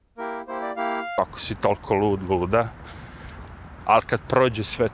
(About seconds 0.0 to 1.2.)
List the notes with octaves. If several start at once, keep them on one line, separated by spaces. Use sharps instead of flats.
A#3 E4 G4 A#4
A#3 E4 G4 C5
D5
A#3 E4 G4 F5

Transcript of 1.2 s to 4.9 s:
ako si toliko lud, luda. Ali kad prođe sve